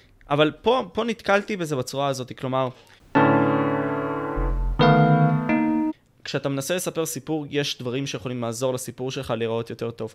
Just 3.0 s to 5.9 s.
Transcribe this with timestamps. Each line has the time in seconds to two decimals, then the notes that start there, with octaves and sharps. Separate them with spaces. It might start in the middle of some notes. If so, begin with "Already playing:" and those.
3.15 A2 D3 C#4 B4 A5
4.36 F1
4.79 D3 D#3 A3 B3 B4 F5
5.49 A#3 D#4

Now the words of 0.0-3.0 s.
אבל פה, פה נתקלתי בזה בצורה הזאת, כלומר,